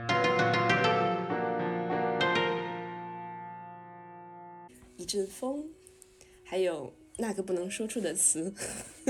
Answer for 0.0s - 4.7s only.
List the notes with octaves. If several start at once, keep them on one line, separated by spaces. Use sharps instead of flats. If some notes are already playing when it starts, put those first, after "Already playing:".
Already playing: A#2
F#3 B3 F4
F4
A#2 F#4
F4
F#3 B3 G4
A4
F3
A#3 D4 F#4
F3
A#3 D4 F#4
F3 C5
A#4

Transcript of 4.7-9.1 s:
一阵风，还有那个不能说出的词。